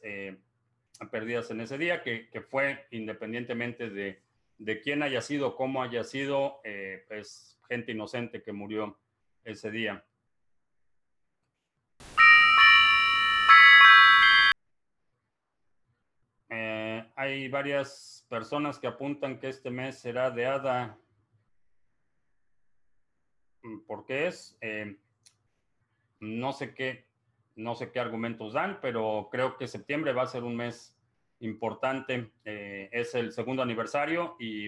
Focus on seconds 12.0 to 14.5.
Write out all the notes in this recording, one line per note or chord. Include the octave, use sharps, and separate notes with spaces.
D#6 E6 A#6 D7
C#6 A6 A#6 D7 F#7
C#6 E6 G#6 B6 C#7
C#6 G6
G6 C7 G7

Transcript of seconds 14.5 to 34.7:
Eh, hay varias personas que apuntan que este mes será de hada. Mm, ¿Por qué es? Eh, no sé qué, no sé qué argumentos dan, pero creo que septiembre va a ser un mes importante. Eh, es el segundo aniversario y